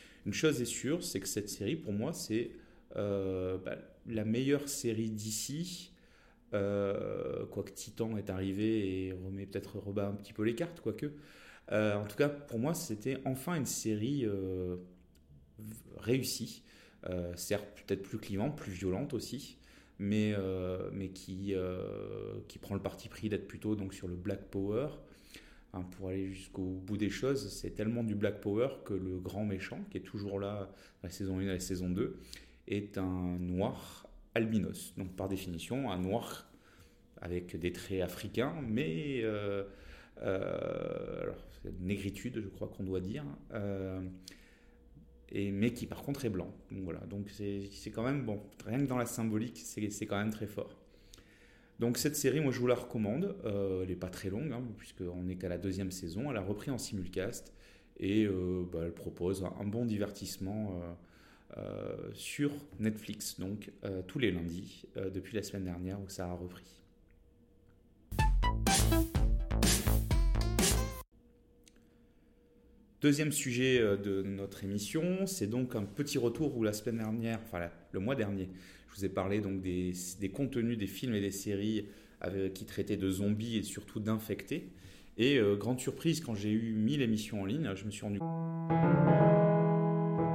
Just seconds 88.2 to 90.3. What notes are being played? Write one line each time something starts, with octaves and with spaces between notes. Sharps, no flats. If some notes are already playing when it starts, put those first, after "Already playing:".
Already playing: E3
E3
D3 F3
D3 F3
E3 G#3
E3 G#3
E3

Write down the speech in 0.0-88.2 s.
Une chose est sûre, c'est que cette série, pour moi, c'est euh, bah, la meilleure série d'ici. quoique Titan est arrivé et remet peut-être rebat un petit peu les cartes, quoique. en tout cas, pour moi, c'était enfin une série réussie. certes, peut-être plus clivante, plus violente aussi, mais, euh, mais qui, euh, qui prend le parti pris d'être plutôt donc, sur le Black Power. Hein, pour aller jusqu'au bout des choses, c'est tellement du Black Power que le grand méchant, qui est toujours là la saison 1 et la saison 2, est un noir albinos. Donc par définition, un noir avec des traits africains, mais euh, alors, négritude, je crois qu'on doit dire mais qui par contre est blanc. Donc voilà, donc c'est quand même bon, rien que dans la symbolique, c'est quand même très fort. Donc cette série, moi je vous la recommande. Euh, elle n'est pas très longue, hein, puisqu'on n'est qu'à la deuxième saison. Elle a repris en simulcast et euh, bah, elle propose un bon divertissement euh, sur Netflix, donc tous les lundis, depuis la semaine dernière où ça a repris. Deuxième sujet euh, de notre émission, c'est donc un petit retour où la semaine dernière, enfin le mois dernier, je vous ai parlé donc des, contenus des films et des séries qui traitaient de zombies et surtout d'infectés. Et euh, grande surprise, quand j'ai eu 1000 émissions en ligne, je me suis rendu